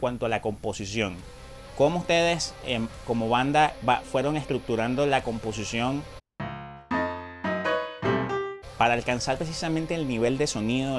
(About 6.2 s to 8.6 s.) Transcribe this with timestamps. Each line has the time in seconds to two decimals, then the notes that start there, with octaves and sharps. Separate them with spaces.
6.40 C#2
6.91 F2 D#4
7.44 F#2 D#4
7.64 D#4 B4 C#5 C#6
8.02 B1 E2 C3 G3 A3
8.29 G4